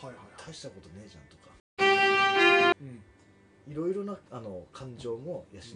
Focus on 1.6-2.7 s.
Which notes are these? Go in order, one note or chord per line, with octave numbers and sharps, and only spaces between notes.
G4
F4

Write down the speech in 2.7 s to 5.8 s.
うん。いろいろなあの感情も養